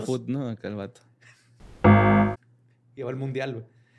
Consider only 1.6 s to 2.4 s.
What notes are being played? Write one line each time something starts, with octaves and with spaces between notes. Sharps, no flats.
G#1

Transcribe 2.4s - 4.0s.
Llevó el mundial, güey.